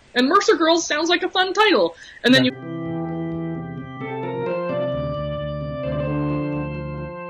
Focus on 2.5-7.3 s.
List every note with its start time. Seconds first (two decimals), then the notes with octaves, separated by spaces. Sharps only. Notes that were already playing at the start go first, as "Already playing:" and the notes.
Already playing: C3 G4
2.63 E3
2.86 E2
3.09 E3
3.32 E2
3.55 C3
3.78 C3
4.01 C3 A4
4.23 F3 A#4
4.46 F3 C5
4.69 C3 D5
4.92 D2
5.14 D2
5.37 D2
5.61 C3
5.83 D2 C5
5.92 D5
6.00 C5
6.07 D3
6.30 F3
6.53 D2
6.75 F3
6.98 F3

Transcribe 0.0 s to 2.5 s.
And Mercer Girls sounds like a fun title. And then yeah.